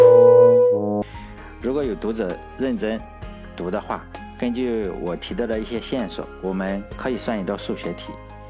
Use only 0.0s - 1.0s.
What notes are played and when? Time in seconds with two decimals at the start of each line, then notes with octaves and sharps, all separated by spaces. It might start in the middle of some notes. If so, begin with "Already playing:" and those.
Already playing: A#2 B4
0.72 G#2